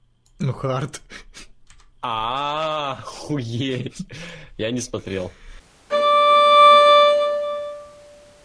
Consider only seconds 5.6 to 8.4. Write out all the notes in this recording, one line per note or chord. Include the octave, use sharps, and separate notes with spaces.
D5 D6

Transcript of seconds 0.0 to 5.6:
Ну, хард. А, хуеть. Я не смотрел.